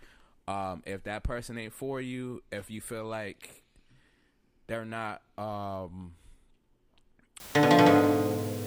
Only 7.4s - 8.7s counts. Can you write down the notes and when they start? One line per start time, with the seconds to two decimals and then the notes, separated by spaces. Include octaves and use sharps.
7.55 D3
7.63 B2
7.71 F3
7.78 B2
7.86 G#2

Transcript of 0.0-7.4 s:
Um, if that person ain't for you, if you feel like they're not um